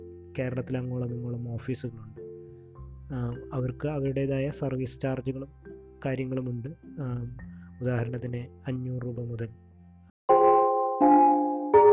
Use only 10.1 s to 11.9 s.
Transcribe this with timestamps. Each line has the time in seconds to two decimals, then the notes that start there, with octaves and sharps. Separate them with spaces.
10.29 F4 G#4 C5 G5 C6
11.01 D4 F4 C5 F5 G#5
11.74 G#4 D5 G5 A#5